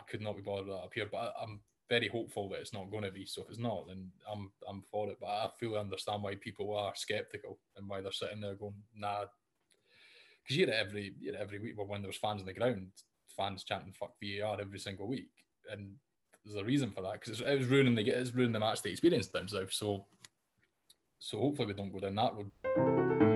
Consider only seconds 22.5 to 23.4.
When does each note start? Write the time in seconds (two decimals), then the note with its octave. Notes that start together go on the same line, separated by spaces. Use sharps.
22.64 C5
22.75 C3 E3 C5
22.86 A4
22.97 F#4
23.10 A4
23.20 A2 A4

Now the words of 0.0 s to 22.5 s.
I could not be bothered with that up here. But I, am very hopeful that it's not going to be. So if it's not, then I'm I'm for it. But I fully understand why people are skeptical and why they're sitting there going, nah. Because you hear it every you every week. When there's fans on the ground, fans chanting "fuck VAR" every single week, and there's a reason for that because it was ruining the it's ruining the match the experience down south. So so hopefully we don't go down that road.